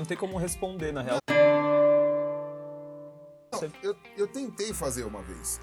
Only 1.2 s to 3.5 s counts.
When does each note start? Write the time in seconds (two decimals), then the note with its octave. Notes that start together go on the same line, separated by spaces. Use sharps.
1.28 D3 E3 D4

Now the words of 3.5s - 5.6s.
Não, Você... eu, eu tentei fazer uma vez.